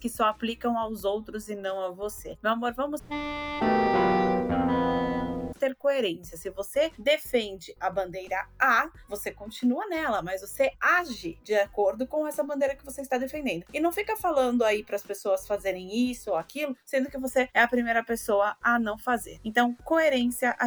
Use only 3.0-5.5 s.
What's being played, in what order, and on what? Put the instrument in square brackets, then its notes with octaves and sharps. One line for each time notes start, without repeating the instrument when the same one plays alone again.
[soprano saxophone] D4
[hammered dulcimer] B2 D#3 [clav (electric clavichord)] A3 [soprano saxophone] G4
[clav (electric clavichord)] F#3 F4 B4
F2 C4
[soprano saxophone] B3